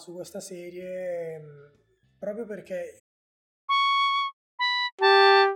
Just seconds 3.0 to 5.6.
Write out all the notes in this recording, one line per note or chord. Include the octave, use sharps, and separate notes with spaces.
C#6
B5
G4 A5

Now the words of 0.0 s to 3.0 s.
su questa serie. mh, Proprio perché